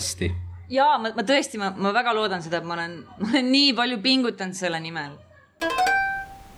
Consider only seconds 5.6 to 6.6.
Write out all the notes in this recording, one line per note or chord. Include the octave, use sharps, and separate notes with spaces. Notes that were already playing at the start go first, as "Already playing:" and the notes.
E4
C5
F#5
G5